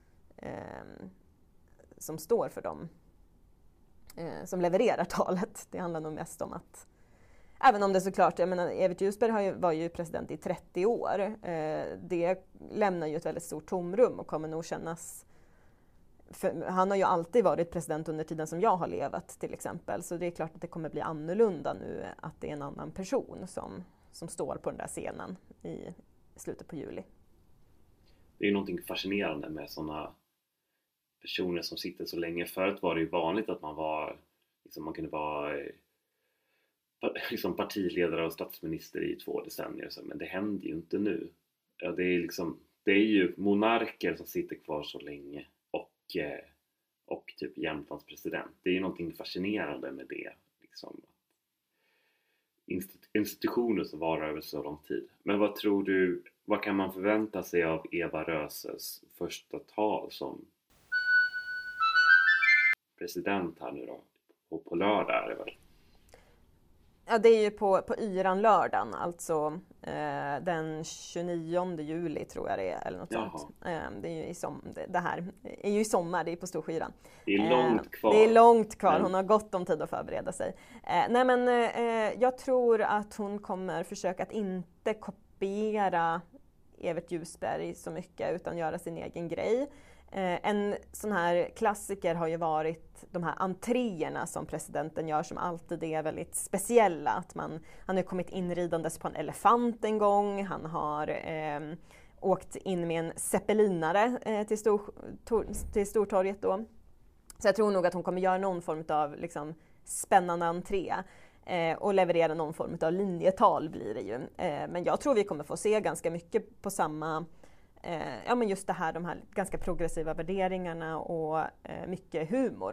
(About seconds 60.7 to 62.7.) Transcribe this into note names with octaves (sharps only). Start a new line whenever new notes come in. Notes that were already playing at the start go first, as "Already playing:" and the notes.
F#6
E6
F#6
G6
A6
D7
C7